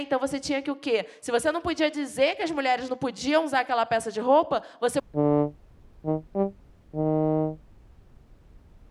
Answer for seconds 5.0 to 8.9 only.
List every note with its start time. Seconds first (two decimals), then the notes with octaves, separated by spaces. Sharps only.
5.16 D3
6.05 D#3
6.35 G3
6.95 D#3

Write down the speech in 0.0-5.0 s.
Então você tinha que o quê? Se você não podia dizer que as mulheres não podiam usar aquela peça de roupa, você